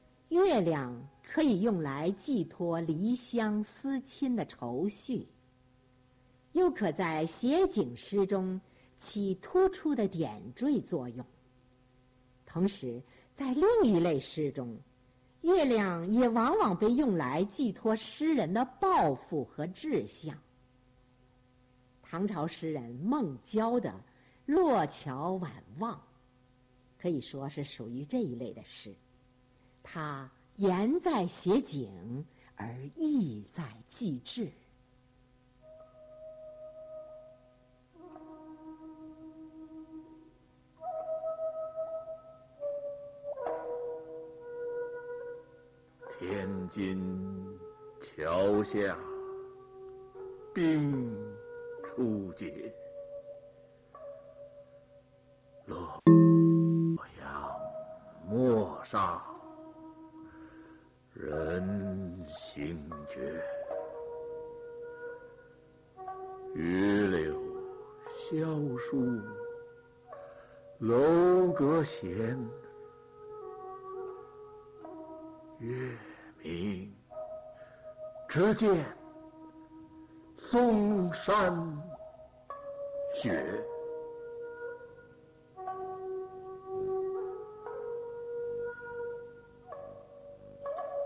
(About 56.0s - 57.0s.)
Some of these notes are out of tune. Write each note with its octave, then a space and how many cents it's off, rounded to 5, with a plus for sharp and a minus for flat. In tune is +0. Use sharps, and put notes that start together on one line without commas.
E3 +10 E4 +0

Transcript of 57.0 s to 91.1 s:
阳陌上，人行绝。榆柳萧疏，楼阁闲。月明，只见嵩山雪。